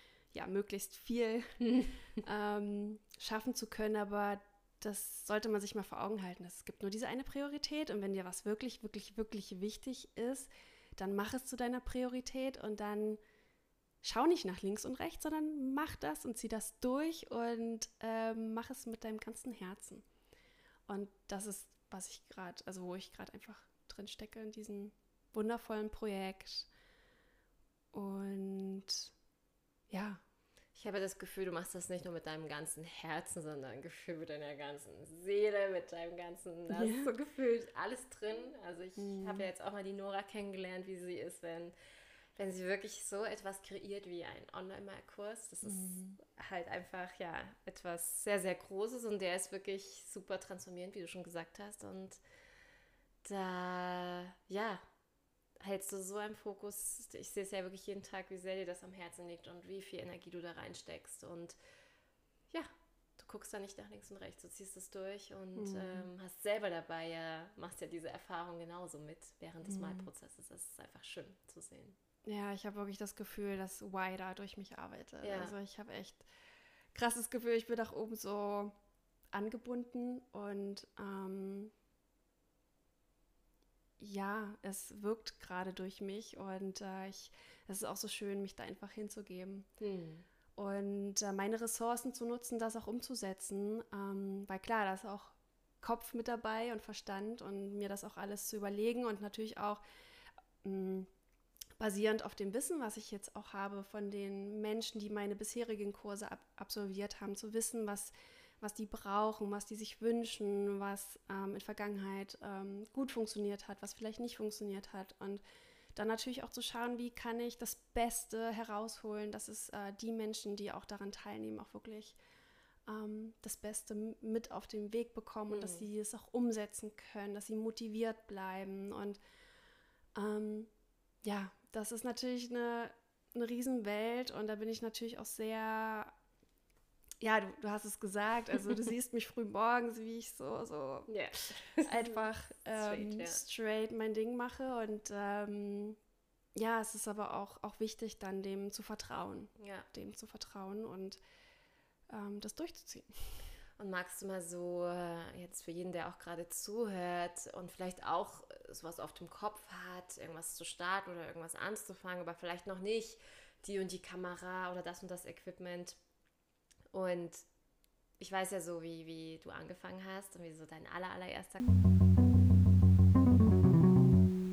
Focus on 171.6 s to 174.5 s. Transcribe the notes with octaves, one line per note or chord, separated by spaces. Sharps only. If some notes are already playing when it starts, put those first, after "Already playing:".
Already playing: B3
F#2
F#2
F#2
F#2 B3
F#2
F#2
F#2
F#2
F#2
F#2 C4
B3
F#2
A3
F#2 F#3
C3 F#3
E3
C3 F#3
C3
F#2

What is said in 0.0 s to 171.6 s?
ja, möglichst viel ähm, schaffen zu können. Aber das sollte man sich mal vor Augen halten. Es gibt nur diese eine Priorität und wenn dir was wirklich, wirklich, wirklich wichtig ist, dann mach es zu deiner Priorität und dann schau nicht nach links und rechts, sondern mach das und zieh das durch und ähm, mach es mit deinem ganzen Herzen. Und das ist, was ich gerade, also wo ich gerade einfach drin stecke in diesem wundervollen Projekt. Und ja, ich habe das Gefühl, du machst das nicht nur mit deinem ganzen Herzen, sondern Gefühl mit deiner ganzen Seele, mit deinem ganzen, da ist so gefühlt alles drin. Also ich mhm. habe ja jetzt auch mal die Nora kennengelernt, wie sie ist, wenn, wenn sie wirklich so etwas kreiert wie ein Online-Kurs. Das ist mhm. halt einfach, ja, etwas sehr, sehr Großes und der ist wirklich super transformierend, wie du schon gesagt hast. Und da, ja, hältst du so einen Fokus? Ich sehe es ja wirklich jeden Tag, wie sehr dir das am Herzen liegt und wie viel Energie du da reinsteckst. Und ja, du guckst da nicht nach links und rechts, du ziehst es durch und mhm. ähm, hast selber dabei ja, machst ja diese Erfahrung genauso mit während des mhm. Malprozesses. Das ist einfach schön zu sehen. Ja, ich habe wirklich das Gefühl, dass Y da durch mich arbeitet. Ja. Also ich habe echt krasses Gefühl, ich bin nach oben so angebunden und ähm, ja, es wirkt gerade durch mich und äh, ich, es ist auch so schön, mich da einfach hinzugeben. Hm. Und äh, meine Ressourcen zu nutzen, das auch umzusetzen. Ähm, weil klar, da ist auch Kopf mit dabei und Verstand und mir das auch alles zu überlegen und natürlich auch ähm, basierend auf dem Wissen, was ich jetzt auch habe von den Menschen, die meine bisherigen Kurse ab absolviert haben, zu wissen, was was die brauchen, was die sich wünschen, was ähm, in Vergangenheit ähm, gut funktioniert hat, was vielleicht nicht funktioniert hat. Und dann natürlich auch zu schauen, wie kann ich das Beste herausholen, dass es äh, die Menschen, die auch daran teilnehmen, auch wirklich ähm, das Beste mit auf den Weg bekommen mhm. und dass mhm. sie es auch umsetzen können, dass sie motiviert bleiben. Und ähm, ja, das ist natürlich eine, eine Riesenwelt und da bin ich natürlich auch sehr ja, du, du hast es gesagt, also du siehst mich früh morgens, wie ich so, so yeah. einfach ähm, straight, yeah. straight, mein Ding mache. Und ähm, ja, es ist aber auch, auch wichtig, dann dem zu vertrauen. Ja. Dem zu vertrauen und ähm, das durchzuziehen. Und magst du mal so, äh, jetzt für jeden, der auch gerade zuhört und vielleicht auch sowas auf dem Kopf hat, irgendwas zu starten oder irgendwas anzufangen, aber vielleicht noch nicht die und die Kamera oder das und das Equipment und ich weiß ja so, wie, wie du angefangen hast und wie so dein aller, allererster